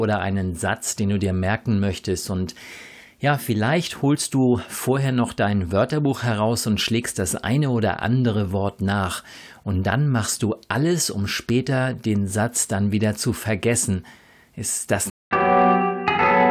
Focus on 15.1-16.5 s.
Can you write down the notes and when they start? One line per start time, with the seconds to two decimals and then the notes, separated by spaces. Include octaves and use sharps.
15.33 F#3 B3 G4
16.08 G#4
16.19 F#3 B3 A4